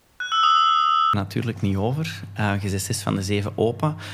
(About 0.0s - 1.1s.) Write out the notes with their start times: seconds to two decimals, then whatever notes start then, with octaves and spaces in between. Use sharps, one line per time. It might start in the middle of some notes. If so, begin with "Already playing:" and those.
0.20 F#6
0.32 E6
0.43 D#6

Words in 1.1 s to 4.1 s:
natuurlijk niet over. Uh, je zit zes van de zeven open.